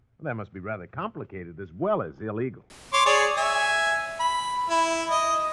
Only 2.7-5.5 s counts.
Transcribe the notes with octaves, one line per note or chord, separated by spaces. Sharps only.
C#5 C6 D6
G#4 C#5 D5
E5 G#5
B5
E4
D#5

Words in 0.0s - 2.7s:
Well, that must be rather complicated as well as illegal.